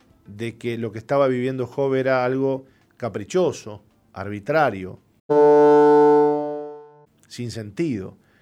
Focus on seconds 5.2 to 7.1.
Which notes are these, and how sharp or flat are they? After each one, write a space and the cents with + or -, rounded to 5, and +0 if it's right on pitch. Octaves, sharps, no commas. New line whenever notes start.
D3 +10